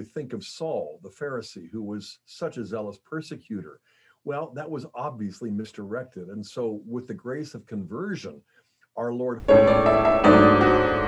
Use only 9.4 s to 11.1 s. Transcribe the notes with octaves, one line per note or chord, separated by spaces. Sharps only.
A2 G#3 C#4 C#5
D5
E5
E5
G#2 F#3 A3 D4 D5
F#4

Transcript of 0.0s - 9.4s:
think of saul the pharisee who was such a zealous persecutor well, that was obviously misdirected. And so, with the grace of conversion, our Lord